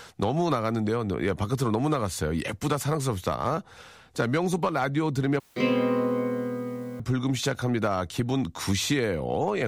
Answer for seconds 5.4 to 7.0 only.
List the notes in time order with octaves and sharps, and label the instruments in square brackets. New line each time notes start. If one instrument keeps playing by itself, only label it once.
[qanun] B2 G#3 C4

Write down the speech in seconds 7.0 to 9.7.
불금 시작합니다. 기분 굿이에요. 예,